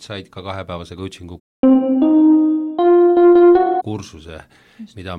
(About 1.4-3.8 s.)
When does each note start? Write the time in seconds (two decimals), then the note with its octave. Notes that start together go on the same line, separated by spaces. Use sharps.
1.63 C4
2.02 D#4
2.79 F4
3.17 F4
3.35 F4
3.55 F#4